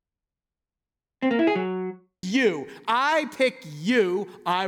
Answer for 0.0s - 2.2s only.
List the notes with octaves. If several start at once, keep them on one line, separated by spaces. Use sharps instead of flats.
C4
A#3
E4
G#4
F#3